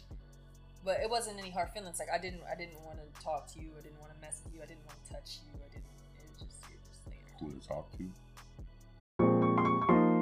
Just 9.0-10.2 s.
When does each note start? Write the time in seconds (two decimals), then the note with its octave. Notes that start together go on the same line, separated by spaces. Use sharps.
9.19 A#2 F3 G#3 C4 C#6
9.42 C#6
9.58 C6
9.65 C#6
9.81 C#6
9.89 F3 A#3 D#4 C6